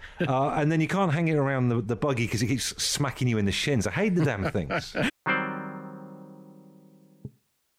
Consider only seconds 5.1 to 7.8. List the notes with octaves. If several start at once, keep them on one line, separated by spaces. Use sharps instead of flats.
D#3 F#3 G3 C4 C5 D5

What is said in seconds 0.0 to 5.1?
Uh, and then you can't hang it around the, the buggy because it keeps smacking you in the shins. I hate the damn things.